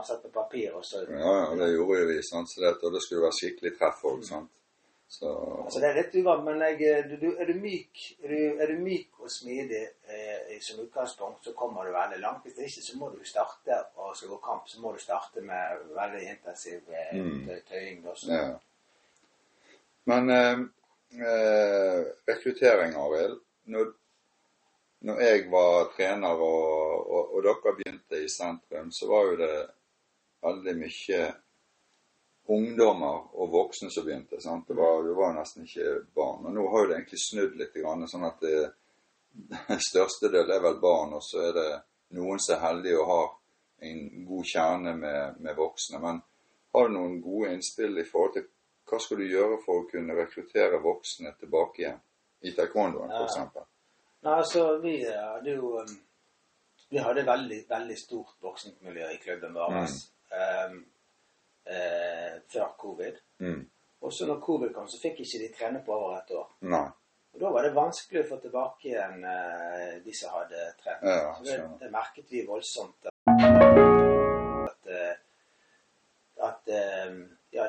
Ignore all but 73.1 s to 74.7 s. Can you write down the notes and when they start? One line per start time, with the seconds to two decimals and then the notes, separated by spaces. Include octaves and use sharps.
73.27 A#2 F#5
73.43 D#5
73.49 A#1
73.55 D#5
73.61 C#5
73.71 A#1
73.76 G#4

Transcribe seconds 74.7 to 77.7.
at eh, at eh, ja,